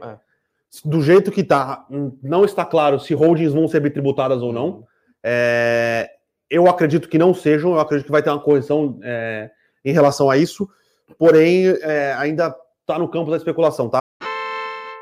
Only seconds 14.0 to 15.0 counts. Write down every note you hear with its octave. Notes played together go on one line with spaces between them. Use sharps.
A4 C5